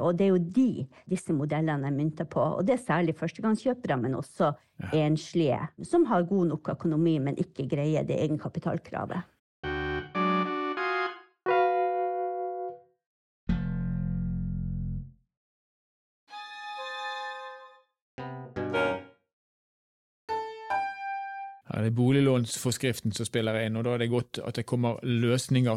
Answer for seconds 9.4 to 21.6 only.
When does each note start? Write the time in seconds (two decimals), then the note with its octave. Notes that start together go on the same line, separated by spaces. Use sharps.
9.64 D2 F#4 G5
10.15 F#3 G#3 D4 D5
10.45 D4 F#4
10.77 F4 F#4 G#5 C6 D#6
11.46 F#4 B4 F5
13.49 F1 F3 A3
16.29 G#5 D#6 A6
16.79 C5
18.18 C3 B3
18.56 G2 B2 G#5
18.73 D#2 C#4 A#4
20.29 A4
20.70 G5